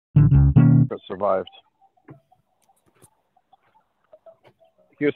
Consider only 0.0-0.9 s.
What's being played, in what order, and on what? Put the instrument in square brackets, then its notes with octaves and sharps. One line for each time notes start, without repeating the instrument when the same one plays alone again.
[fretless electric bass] A1 D3
C#2 C#3
B2 D#3 A#3 C#4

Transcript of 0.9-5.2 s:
that survived. Here's